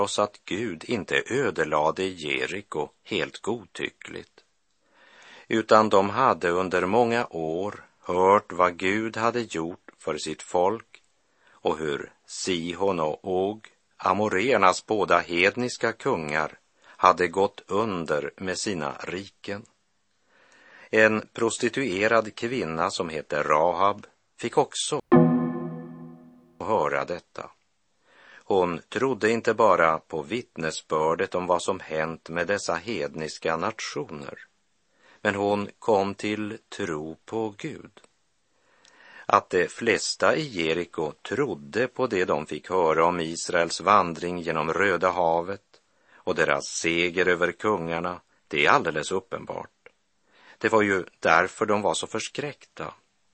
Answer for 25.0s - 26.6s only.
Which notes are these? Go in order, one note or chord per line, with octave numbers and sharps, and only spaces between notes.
E3 G#3 B3 F4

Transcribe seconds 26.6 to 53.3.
höra detta. Hon trodde inte bara på vittnesbördet om vad som hänt med dessa hedniska nationer, men hon kom till tro på Gud. Att de flesta i Jeriko trodde på det de fick höra om Israels vandring genom Röda havet och deras seger över kungarna, det är alldeles uppenbart. Det var ju därför de var så förskräckta.